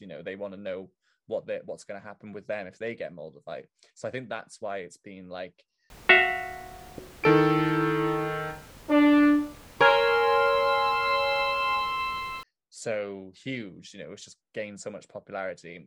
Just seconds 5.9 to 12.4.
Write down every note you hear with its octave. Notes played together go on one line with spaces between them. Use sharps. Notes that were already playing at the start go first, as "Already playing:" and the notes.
F#4 E5 F5
D#3 E4 A4 D7
D4
A#4 C#5 G#5 C6 E6 F6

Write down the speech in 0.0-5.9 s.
You know, they want to know what they what's going to happen with them if they get Moldavite. So I think that's why it's been like